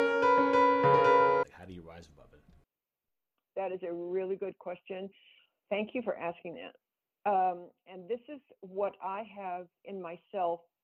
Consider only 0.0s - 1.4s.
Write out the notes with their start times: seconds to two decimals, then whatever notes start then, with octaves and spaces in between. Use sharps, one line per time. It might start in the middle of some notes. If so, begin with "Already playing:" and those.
Already playing: C#4 A#4
0.22 B4
0.38 C#4
0.53 B4
0.83 C#3 B4
0.94 A#4
1.04 B4